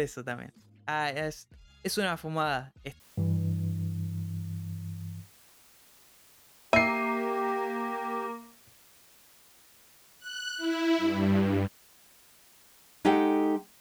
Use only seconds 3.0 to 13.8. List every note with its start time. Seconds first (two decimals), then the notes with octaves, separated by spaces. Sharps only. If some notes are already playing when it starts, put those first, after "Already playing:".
3.17 G2 E3
6.73 A#3 G4 E5 C7 D#7
10.19 F#6
10.57 E4
10.97 G2
13.05 G#3 D#4 G4 A4 F#5 G5